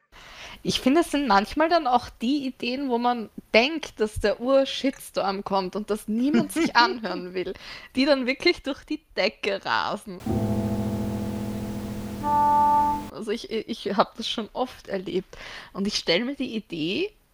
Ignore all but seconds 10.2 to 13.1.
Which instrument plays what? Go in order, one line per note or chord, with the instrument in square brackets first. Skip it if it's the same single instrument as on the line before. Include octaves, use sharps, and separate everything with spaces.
[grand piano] E1 A2
[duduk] D4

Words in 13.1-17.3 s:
Also ich, ich habe das schon oft erlebt und ich stelle mir die Idee